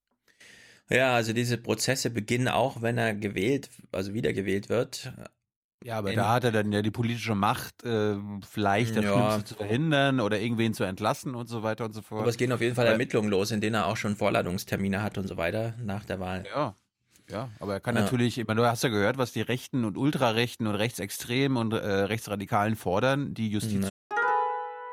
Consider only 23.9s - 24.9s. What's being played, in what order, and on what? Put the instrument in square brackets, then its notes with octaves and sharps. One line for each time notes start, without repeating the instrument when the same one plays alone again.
[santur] G#4
A#4
B4
A4